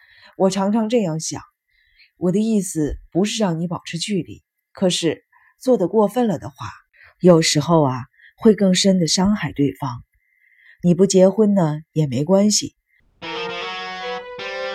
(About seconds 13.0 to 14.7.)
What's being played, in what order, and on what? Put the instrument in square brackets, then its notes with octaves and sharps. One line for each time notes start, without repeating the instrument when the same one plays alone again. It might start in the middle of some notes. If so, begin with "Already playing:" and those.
[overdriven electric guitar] E3 [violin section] A#4
[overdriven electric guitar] F3
F3
F#3
[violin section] B4
[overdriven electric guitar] G3 [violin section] C5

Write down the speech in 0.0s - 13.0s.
我常常这样想。我的意思不是让你保持距离，可是做的过分了的话，有时候啊会更深的伤害对方。你不结婚呢也没关系，